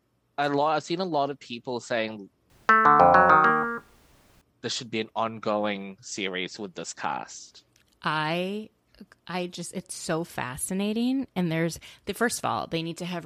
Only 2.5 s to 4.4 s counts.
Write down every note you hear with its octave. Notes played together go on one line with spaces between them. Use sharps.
A3
D3
F2
F#3
D#3
A#3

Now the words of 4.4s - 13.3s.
this should be an ongoing series with this cast. I I just it's so fascinating and there's the first of all they need to have